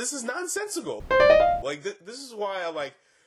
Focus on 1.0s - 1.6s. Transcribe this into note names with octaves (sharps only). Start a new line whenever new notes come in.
C5
D5
D#5
F5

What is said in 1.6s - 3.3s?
Like, th- this is why I like.